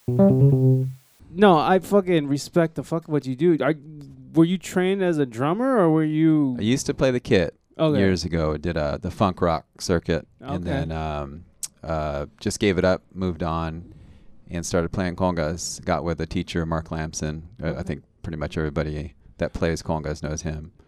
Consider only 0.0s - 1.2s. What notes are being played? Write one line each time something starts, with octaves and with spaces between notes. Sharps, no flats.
B2
G3
C3
C#3
C3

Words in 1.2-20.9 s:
No, I fucking respect the fuck what you do. Are, were you trained as a drummer or were you? I used to play the kit Okay. years ago. Did uh, the funk rock circuit, Okay. and then um, uh, just gave it up, moved on, and started playing congas. Got with a teacher, Mark Lamson. Uh, I think pretty much everybody that plays congas knows him.